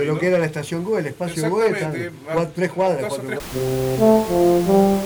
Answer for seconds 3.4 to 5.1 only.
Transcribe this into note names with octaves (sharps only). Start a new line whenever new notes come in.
C3
A3
F3
G3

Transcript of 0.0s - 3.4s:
De ahí, lo ¿no? que era la estación Goe, el espacio Goe, cua- tres cuadras, Estás a cuatro tres